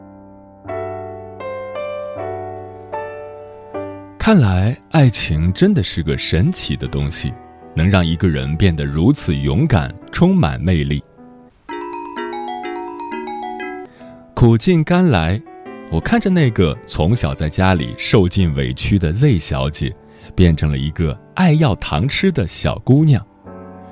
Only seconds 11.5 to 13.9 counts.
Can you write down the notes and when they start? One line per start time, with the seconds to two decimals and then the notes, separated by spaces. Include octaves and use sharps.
11.69 D4 F4 G#4 A#5
11.81 B5
11.93 A#5
12.05 B5
12.17 B3 F4 G#4 A#5
12.33 G#5
12.48 F#5
12.64 D4 F4 G#4
12.76 A#5
12.88 B5
13.00 A#5
13.12 A#3 D#4 F#4 A#5
13.27 G#5
13.43 F#5
13.60 D4 F#4